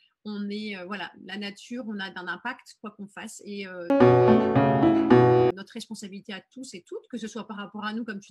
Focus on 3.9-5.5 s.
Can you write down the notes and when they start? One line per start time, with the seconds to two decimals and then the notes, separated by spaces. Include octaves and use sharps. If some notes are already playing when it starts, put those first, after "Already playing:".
Already playing: C#4
4.00 B2
4.28 A3
4.55 C#3
4.83 E4
5.10 B2